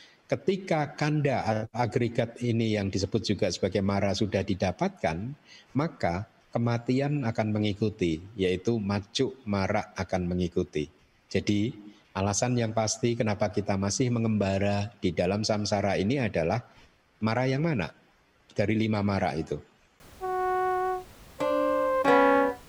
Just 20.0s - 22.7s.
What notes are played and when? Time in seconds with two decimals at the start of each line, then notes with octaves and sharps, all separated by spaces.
20.22 F#4
21.40 D4 C5
22.05 G3 B3 C#4